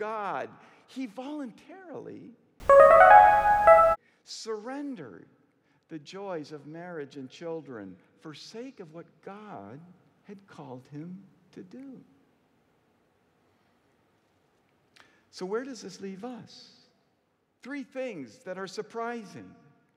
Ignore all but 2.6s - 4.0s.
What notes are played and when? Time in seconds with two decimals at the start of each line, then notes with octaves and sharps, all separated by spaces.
2.69 C#5
2.80 D#5
2.91 E5
3.00 F#5
3.10 G#5
3.67 E5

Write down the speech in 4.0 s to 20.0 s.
surrendered the joys of marriage and children for sake of what God had called him to do. So, where does this leave us? Three things that are surprising.